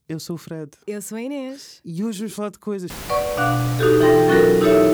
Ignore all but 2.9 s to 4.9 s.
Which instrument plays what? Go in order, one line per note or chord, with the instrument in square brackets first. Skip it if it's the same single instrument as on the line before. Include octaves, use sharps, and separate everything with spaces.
[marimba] B4 D5 F#5 C#6
B2 D4 F5 F#5 F#6
D#4 F#4 G4 A4
E3 F4 A4 G5 C6 A#6
F#3 C#4 F4 F#4 A4 A#4
D#4 E4 G4 A4 C#5 E5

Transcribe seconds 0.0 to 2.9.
Eu sou o Fred. Eu sou a Inês. E hoje vamos falar de coisas.